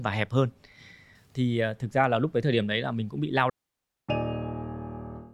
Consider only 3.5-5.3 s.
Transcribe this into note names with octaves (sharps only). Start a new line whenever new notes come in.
D#1 D#4 D5 G#5 D#7 F7